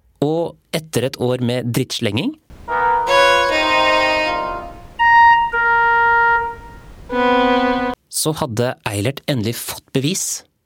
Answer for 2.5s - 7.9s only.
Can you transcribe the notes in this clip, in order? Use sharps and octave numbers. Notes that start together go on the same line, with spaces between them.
E3 B3 A#4
F4 B4 C#5
C3 D#3 D#4 C5
C2 F4
A#5
A#4
B3 C4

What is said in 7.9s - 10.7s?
så hadde Eilert endelig fått bevis.